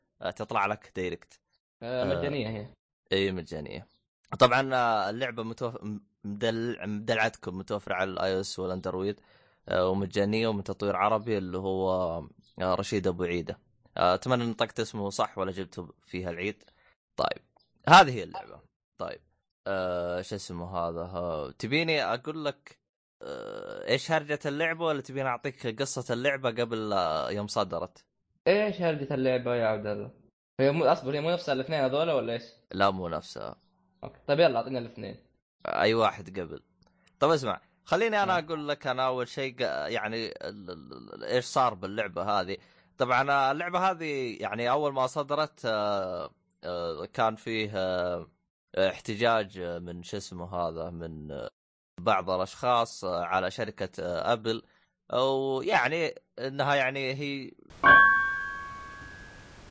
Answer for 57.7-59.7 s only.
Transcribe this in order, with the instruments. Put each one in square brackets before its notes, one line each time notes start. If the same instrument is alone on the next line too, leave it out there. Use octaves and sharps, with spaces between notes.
[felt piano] C#6 G6 G#6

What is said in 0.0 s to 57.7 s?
آه، تطلع لك direct. مجانية هي. إي مجانية. طبعا اللعبة متوف... مدل... مدلعتكم متوفرة على ال iOS وال Android ومجانية ومن تطوير عربي اللي هو رشيد أبو عيدة. أتمنى إن نطقت اسمه صح ولا جبته فيها العيد. طيب هذه هي اللعبة. طيب آه شو اسمه هذا؟ ها. تبيني أقول لك آه إيش هرجة اللعبة ولا تبيني أعطيك قصة اللعبة قبل آه، يوم صدرت؟ إيش هرجة اللعبة يا عبد الله؟ هي مو أصبر هي مو نفس الاثنين هذول ولا إيش؟ لا مو نفسها أوكي طيب يلا أعطينا الاثنين أي واحد قبل طب اسمع خليني أنا نعم. أقول لك أنا أول شيء يعني إيش صار باللعبة هذه طبعا اللعبة هذه يعني أول ما صدرت آه، آه، كان فيه آه، احتجاج من شو اسمه هذا من آه، بعض الأشخاص آه، على شركة آه، أبل. ويعني إنها يعني هي